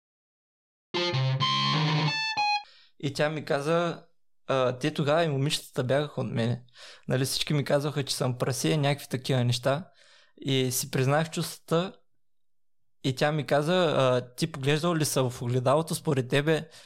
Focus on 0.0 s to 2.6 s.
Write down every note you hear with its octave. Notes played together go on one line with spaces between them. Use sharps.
F4 A5
C3
C#2 C6
D3 D#3
A5
G#5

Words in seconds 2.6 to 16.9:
И тя ми каза, а, те тогава и момичетата бягаха от мене. Нали, всички ми казваха, че съм прасе, някакви такива неща. И си признах чувствата и тя ми каза, а, ти поглеждал ли са в огледалото, според тебе